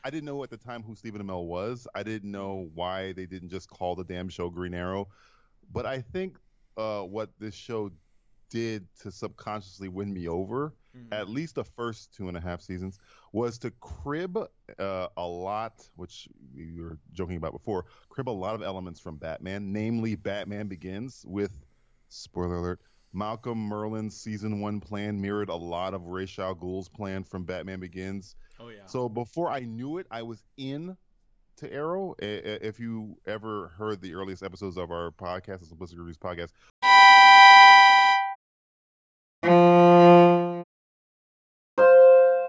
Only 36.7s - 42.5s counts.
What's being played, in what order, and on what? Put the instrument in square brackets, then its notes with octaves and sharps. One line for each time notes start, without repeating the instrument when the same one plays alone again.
[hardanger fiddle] G5 B5
[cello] F3
[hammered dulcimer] C5 F5 C6